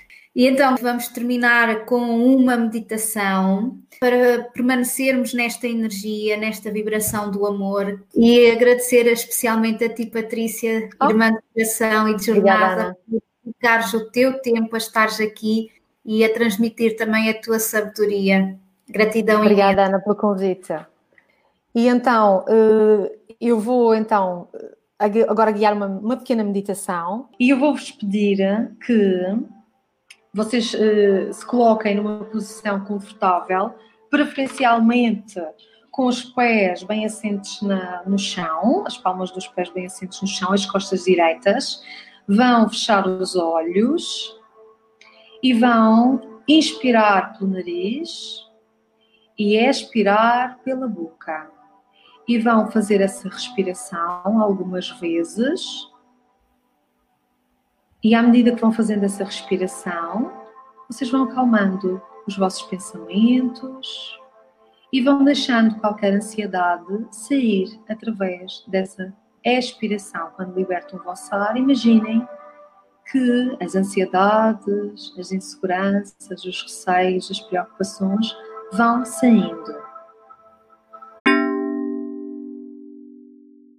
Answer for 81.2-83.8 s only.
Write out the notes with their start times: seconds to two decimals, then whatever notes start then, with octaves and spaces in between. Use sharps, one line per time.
81.26 B3 D4 G4 A#6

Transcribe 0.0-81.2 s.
E então vamos terminar com uma meditação para permanecermos nesta energia, nesta vibração do amor e agradecer especialmente a ti, Patrícia, oh. irmã de coração e de jornada, por dedicares o teu tempo a estares aqui e a transmitir também a tua sabedoria. Gratidão Obrigada, Ana, pelo convite. E então, eh, eu vou então agora guiar uma, uma pequena meditação e eu vou-vos pedir que vocês eh, se coloquem numa posição confortável, preferencialmente com os pés bem assentes na, no chão, as palmas dos pés bem assentes no chão, as costas direitas. Vão fechar os olhos e vão inspirar pelo nariz e expirar pela boca. E vão fazer essa respiração algumas vezes. E à medida que vão fazendo essa respiração, vocês vão acalmando os vossos pensamentos e vão deixando qualquer ansiedade sair através dessa expiração. Quando libertam o vosso ar, imaginem que as ansiedades, as inseguranças, os receios, as preocupações vão saindo.